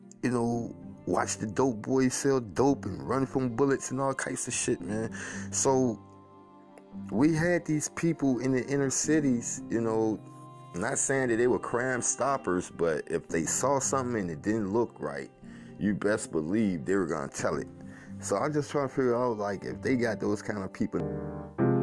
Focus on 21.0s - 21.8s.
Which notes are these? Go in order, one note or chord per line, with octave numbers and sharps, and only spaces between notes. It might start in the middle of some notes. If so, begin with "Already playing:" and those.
Already playing: D#2 D3 G3 D4 G#4
C3 F3 G#3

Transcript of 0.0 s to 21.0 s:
you know, watch the dope boys sell dope and run from bullets and all kinds of shit, man. So we had these people in the inner cities, you know, not saying that they were crime stoppers, but if they saw something and it didn't look right, you best believe they were gonna tell it. So I'm just trying to figure out like if they got those kind of people